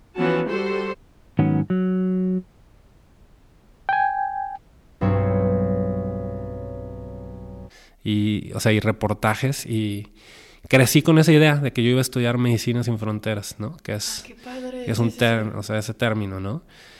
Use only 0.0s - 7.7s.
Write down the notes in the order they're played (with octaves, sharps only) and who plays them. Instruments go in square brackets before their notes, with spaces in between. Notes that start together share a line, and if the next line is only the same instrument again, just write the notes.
[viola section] E3 F3 B3 C#4 F#4 A5
G3 F#4 G4 A4 C5 C6
[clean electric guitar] G#2 D#3 F#3 B3 C#4
F#3
[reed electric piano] G5 G#5
[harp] B1 G2 C4 C#5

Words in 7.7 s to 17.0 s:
y, o sea, y reportajes y crecí con esa idea de que yo iba a estudiar medicina sin fronteras, ¿no? Que es, ah, que es un término, o sea, ese término, ¿no?